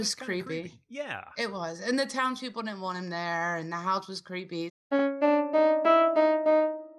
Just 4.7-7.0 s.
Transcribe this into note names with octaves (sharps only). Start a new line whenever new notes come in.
C#4
D4
D#4
E4
D#4
D#4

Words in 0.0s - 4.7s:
was kinda creepy. Yeah, It was. And the townspeople didn't want him there, and the house was creepy.